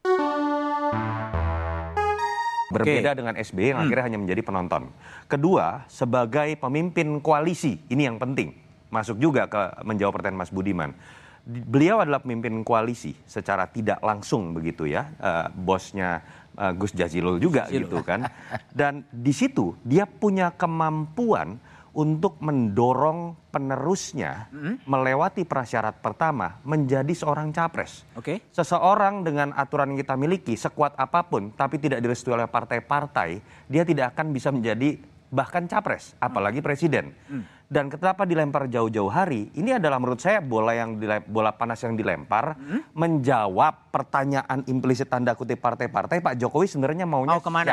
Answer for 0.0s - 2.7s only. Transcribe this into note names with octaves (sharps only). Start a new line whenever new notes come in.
F#4
D4
A2
E2
G#4
A#5